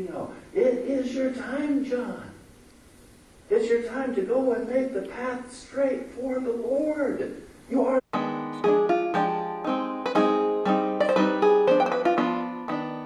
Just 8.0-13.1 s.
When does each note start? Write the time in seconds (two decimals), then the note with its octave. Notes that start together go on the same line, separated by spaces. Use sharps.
8.13 D#3 G#3 B3 D4
8.64 F3 G#3 D4 G#4
8.89 F4
9.14 F3 G#3 D4 G4
9.64 G#3 C4 D#4
10.06 B4
10.15 G#3 C4 D#4 G#4
10.65 G3 C4 D#4
11.00 D5
11.09 C5
11.16 G3 C4 D#4 B4
11.42 G#4
11.67 F3 B3 D4 C5
11.80 G5
11.86 C5
11.92 B4
12.05 F4
12.17 F3 B3 D4 F4
12.68 D#3 B3 D4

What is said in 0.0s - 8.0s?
know, it is your time, John. It's your time to go and make the path straight for the Lord. You are